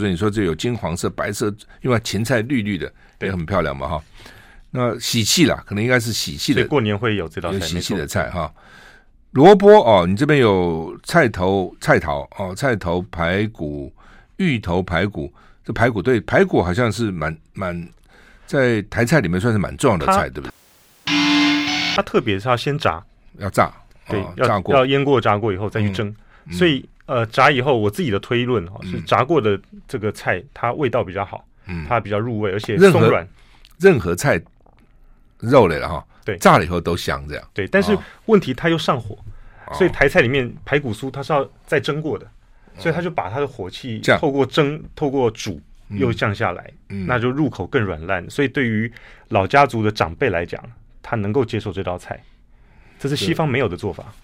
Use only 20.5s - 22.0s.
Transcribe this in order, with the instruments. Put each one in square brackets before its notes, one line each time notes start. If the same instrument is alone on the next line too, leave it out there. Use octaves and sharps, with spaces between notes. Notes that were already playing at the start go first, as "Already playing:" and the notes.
[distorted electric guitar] E3 F4 [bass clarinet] D4
[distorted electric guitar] F2 F#5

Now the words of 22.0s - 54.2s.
它特别是要先炸，要炸，对，要炸过，要腌过、炸过以后再去蒸。嗯、所以呃，炸以后，我自己的推论哈、哦，是炸过的这个菜它味道比较好，嗯，它比较入味，而且松软。任何菜肉类了哈，对，炸了以后都香，这样对。但是问题它又上火。所以台菜里面排骨酥它是要再蒸过的，所以他就把它的火气透过蒸、透过煮又降下来，那就入口更软烂。所以对于老家族的长辈来讲，他能够接受这道菜，这是西方没有的做法。